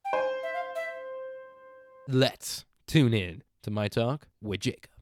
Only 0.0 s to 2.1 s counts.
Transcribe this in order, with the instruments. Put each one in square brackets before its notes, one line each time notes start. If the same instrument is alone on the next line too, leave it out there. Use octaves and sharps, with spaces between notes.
[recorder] G5
[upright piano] C5 [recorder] G#5
[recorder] E5
F5
E5